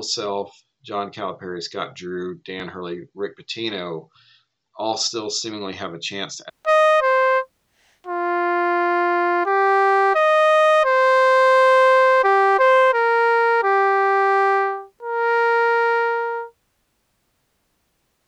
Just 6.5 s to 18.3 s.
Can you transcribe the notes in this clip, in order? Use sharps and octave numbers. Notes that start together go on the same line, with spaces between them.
D#5
C5
F4
G4
D#5
C5
G4
C5
A#4
G4
A#4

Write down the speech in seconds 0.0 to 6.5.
Self, John Calipari, Scott Drew, Dan Hurley, Rick Pitino, all still seemingly have a chance to